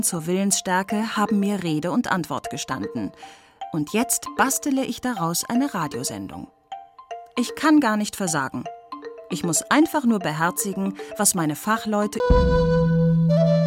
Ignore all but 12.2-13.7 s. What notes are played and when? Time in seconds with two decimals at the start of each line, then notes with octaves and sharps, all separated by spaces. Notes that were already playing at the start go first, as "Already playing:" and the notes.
Already playing: B4
12.30 E3
13.29 D5
13.37 E5
13.45 D5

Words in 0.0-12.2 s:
zur Willensstärke haben mir Rede und Antwort gestanden. Und jetzt bastele ich daraus eine Radiosendung. Ich kann gar nicht versagen. Ich muss einfach nur beherzigen, was meine Fachleute